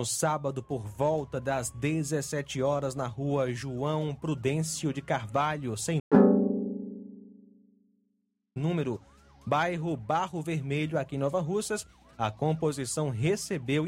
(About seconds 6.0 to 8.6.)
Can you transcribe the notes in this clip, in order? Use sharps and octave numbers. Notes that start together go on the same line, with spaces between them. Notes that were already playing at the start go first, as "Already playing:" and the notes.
G3 A3 B3 C#4 G#4 A4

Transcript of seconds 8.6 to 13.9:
número, bairro Barro Vermelho, aqui em Nova Russas, a composição recebeu